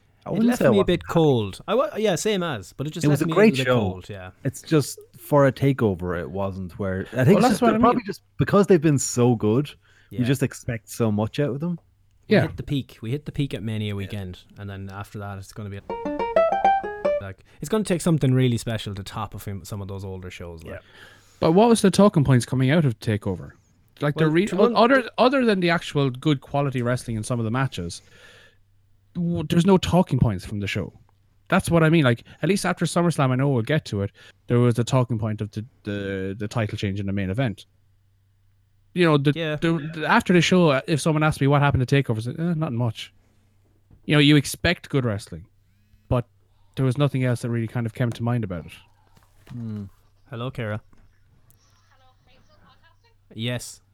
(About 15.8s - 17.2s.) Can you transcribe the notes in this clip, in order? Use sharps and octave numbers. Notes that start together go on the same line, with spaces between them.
A#4
D4
A#4
E5
G5
G5
G#4
D5